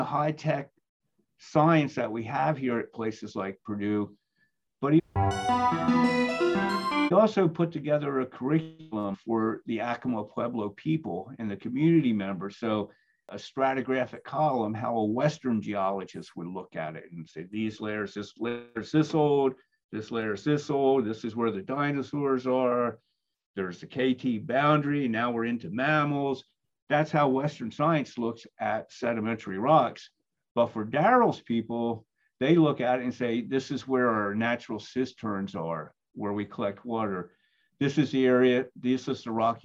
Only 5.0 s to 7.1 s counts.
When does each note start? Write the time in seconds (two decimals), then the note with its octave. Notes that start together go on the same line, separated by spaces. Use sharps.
5.16 G2
5.31 F#5
5.49 B3
5.72 E3
5.88 B3
6.04 B4
6.29 E5
6.40 F4
6.55 G3
6.69 C6
6.91 D4